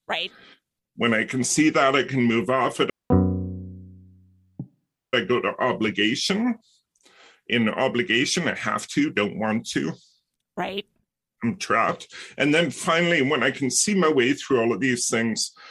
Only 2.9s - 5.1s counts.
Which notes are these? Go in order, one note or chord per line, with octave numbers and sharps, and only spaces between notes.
F#2 B3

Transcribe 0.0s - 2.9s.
Right. When I can see that, I can move off it.